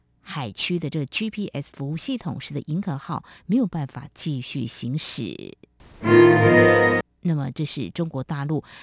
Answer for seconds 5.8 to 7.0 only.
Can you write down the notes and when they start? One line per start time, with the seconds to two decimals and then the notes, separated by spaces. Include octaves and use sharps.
6.03 A2 D#3 B3 F4
6.42 G#2 F3 B3 A#4 D#5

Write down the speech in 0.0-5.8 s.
海区的这个 GPS 服务系统，使得银河号没有办法继续行驶。